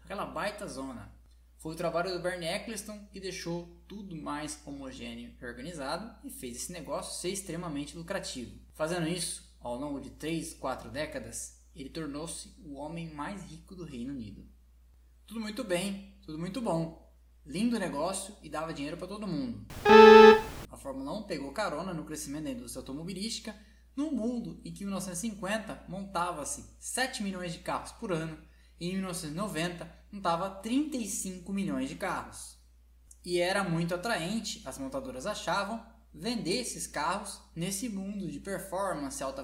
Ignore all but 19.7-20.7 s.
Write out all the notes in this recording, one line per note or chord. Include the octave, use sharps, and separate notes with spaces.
A3 G#4 A4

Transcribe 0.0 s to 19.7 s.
aquela baita zona. Foi o trabalho do Bernie Eccleston que deixou tudo mais homogêneo e organizado e fez esse negócio ser extremamente lucrativo. Fazendo isso, ao longo de 3, 4 décadas, ele tornou-se o homem mais rico do Reino Unido. Tudo muito bem, tudo muito bom. Lindo negócio e dava dinheiro para todo mundo.